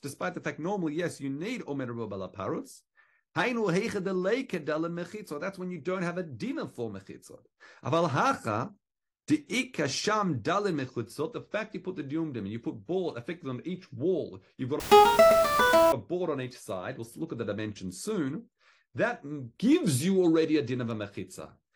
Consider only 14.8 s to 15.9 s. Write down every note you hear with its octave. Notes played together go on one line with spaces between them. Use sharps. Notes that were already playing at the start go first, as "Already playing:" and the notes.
G#4
A#4
E5
E5
D5
B4
E4